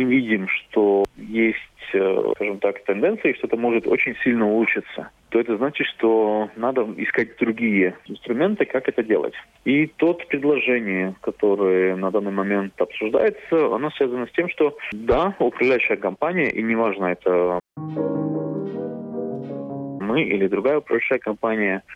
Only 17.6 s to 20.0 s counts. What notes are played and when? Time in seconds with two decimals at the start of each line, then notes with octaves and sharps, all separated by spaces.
17.77 D#3
17.96 G#3 C#4 E4 A#4
18.15 D#3
18.34 G#3 C#4 E4 A#4
18.53 G3
18.73 A#3 D#4 G4 B4
18.92 G3
19.11 A#3 D#4 G4 B4
19.31 C#3
19.49 G#3 C#4
19.69 C#3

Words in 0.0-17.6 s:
видим, что есть, э, скажем так, тенденции, что это может очень сильно улучшиться, то это значит, что надо искать другие инструменты, как это делать. И тот предложение, которое на данный момент обсуждается, оно связано с тем, что да, управляющая компания, и неважно, это